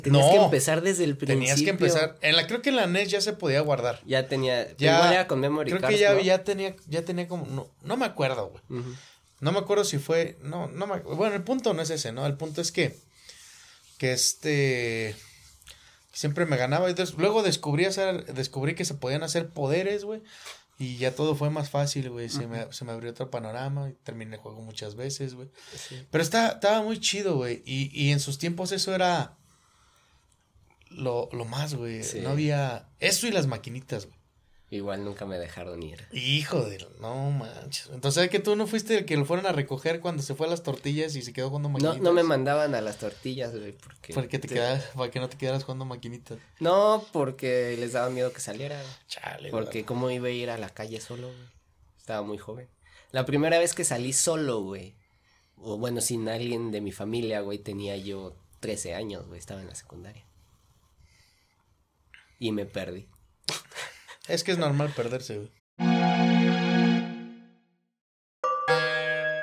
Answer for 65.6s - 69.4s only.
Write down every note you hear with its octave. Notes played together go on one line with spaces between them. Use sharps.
F3 A#3 F#5 G#5
C5 B5 D6
D#3 B4 G5 G#6